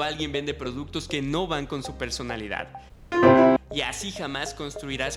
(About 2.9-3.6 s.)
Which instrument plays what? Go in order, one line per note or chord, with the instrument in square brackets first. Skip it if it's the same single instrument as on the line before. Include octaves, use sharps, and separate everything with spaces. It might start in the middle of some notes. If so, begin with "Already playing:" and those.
[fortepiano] F4
[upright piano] C3 [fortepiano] C4 E4
[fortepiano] E4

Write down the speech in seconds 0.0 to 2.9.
alguien vende productos que no van con su personalidad